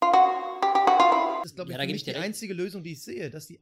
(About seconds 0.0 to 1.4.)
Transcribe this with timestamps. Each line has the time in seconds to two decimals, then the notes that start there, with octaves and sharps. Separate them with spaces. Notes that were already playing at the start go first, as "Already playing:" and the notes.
0.02 F4
0.13 F#4
0.62 G4
0.75 G4
0.87 F#4
1.00 F4
1.12 E4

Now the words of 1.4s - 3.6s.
ist, glaube ich, ja, mich die recht. einzige Lösung, die ich sehe, dass die